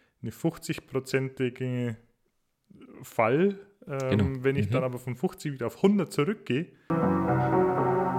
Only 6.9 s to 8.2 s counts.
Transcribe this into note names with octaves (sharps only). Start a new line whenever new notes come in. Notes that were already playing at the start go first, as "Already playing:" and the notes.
Already playing: F#2 E3 C4
F#2
C2
F#3
C3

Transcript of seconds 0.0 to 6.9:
eine 50-prozentige Fall. Ähm, Genau. Wenn ich Mhm. dann aber von 50 wieder auf 100 zurückgehe,